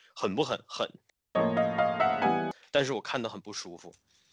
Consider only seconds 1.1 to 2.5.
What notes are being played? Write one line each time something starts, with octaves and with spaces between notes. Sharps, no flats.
A2 F3 A#3 C#5 D#5
D#5 F5
D#5 F5
E5 F#5
E3 G3 B3 F#5 G#5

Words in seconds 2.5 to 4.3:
但是我看的很不舒服，